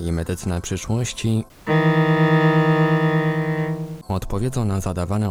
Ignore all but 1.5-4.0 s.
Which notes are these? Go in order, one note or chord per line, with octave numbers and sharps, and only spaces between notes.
D#3 E3